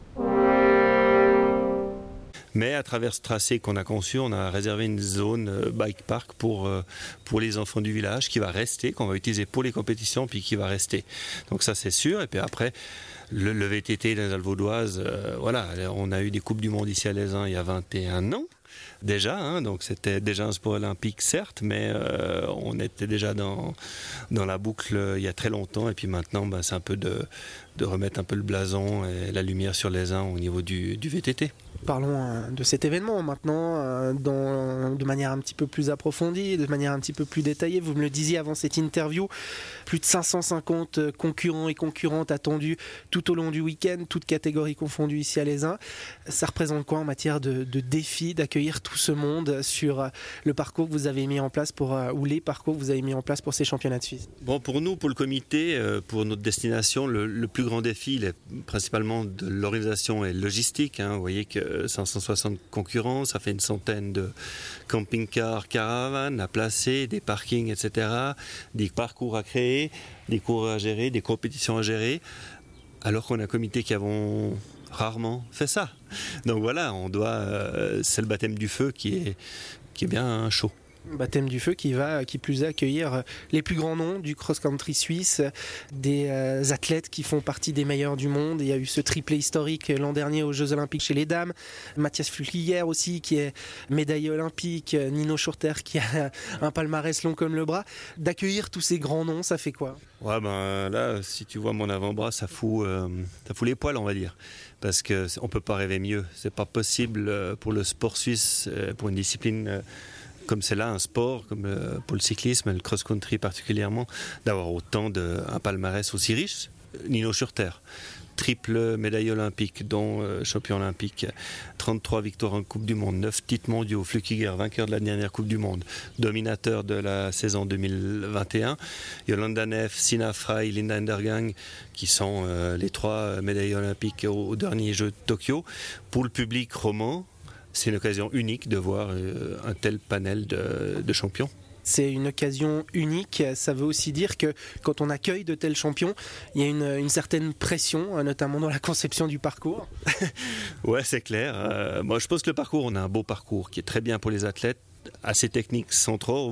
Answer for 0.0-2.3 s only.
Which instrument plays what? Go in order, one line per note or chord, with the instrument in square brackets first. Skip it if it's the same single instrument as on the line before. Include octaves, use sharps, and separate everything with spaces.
[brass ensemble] C3 G3 A#3 C4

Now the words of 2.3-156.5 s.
Mais à travers ce tracé qu'on a conçu, on a réservé une zone euh, bike park pour, euh, pour les enfants du village qui va rester, qu'on va utiliser pour les compétitions, puis qui va rester. Donc ça c'est sûr. Et puis après, le, VTT dans les Alvaudoises, euh, voilà, on a eu des Coupes du Monde ici à Lézin il y a 21 ans déjà. Hein, donc c'était déjà un sport olympique, certes, mais on était déjà dans, dans la boucle il y a très longtemps. Et puis maintenant, ben, c'est un peu de, de remettre un peu le blason et la lumière sur les uns au niveau du, du VTT. Parlons euh, de cet événement maintenant euh, de manière un petit peu plus approfondie, de manière un petit peu plus détaillée. Vous me le disiez avant cette interview, plus de 550 euh, concurrents et concurrentes attendus tout au long du week-end, toutes catégories confondues ici à l'ESIN. Ça représente quoi en matière de, de défi d'accueillir tout ce monde sur le parcours que vous avez mis en place pour, ou les parcours que vous avez mis en place pour ces championnats de Suisse? Bon, pour nous, pour le comité, pour notre destination, le, le plus grand défi, il est principalement de l'organisation et logistique. Hein. Vous voyez que 560 concurrents, ça fait une centaine de camping-cars, caravanes à placer, des parkings, etc., des parcours à créer, des cours à gérer, des compétitions à gérer, alors qu'on a un comité qui avons rarement fait ça. Donc voilà, on doit, euh, c'est le baptême du feu qui est, qui est bien chaud baptême du feu qui va, qui plus accueillir les plus grands noms du cross-country suisse, des euh, athlètes qui font partie des meilleurs du monde. Il y a eu ce triplé historique l'an dernier aux Jeux Olympiques chez les dames. Mathias Flukiger aussi, qui est médaillé olympique. Nino Schurter, qui a un palmarès long comme le bras. D'accueillir tous ces grands noms, ça fait quoi? Ouais, ben là, si tu vois mon avant-bras, ça fout, euh, ça fout les poils, on va dire parce que on peut pas rêver mieux. C'est pas possible euh, pour le sport suisse, pour une discipline comme c'est là un sport, comme pour le cyclisme le cross-country particulièrement, d'avoir autant de un palmarès aussi riche. Nino sur terre triple médaille olympique, dont euh, champion olympique, 33 victoires en Coupe du Monde, 9 titres mondiaux, Flukiger, vainqueur de la dernière Coupe du Monde, dominateur de la saison 2021, Yolanda Neff, Sina Frey, Linda Endergang, qui sont euh, les trois médailles olympiques au, dernier jeu de Tokyo. Pour le public roman, c'est une occasion unique de voir euh, un tel panel de champions. C'est une occasion unique. Ça veut aussi dire que quand on accueille de tels champions, il y a une, certaine pression, notamment dans la conception du parcours. ouais, c'est clair. Euh, moi, je pense que le parcours, on a un beau parcours qui est très bien pour les athlètes assez techniques centraux.